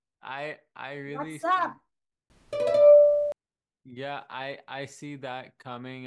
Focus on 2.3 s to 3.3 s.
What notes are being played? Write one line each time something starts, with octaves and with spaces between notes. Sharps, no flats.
D5
B4
E5
D5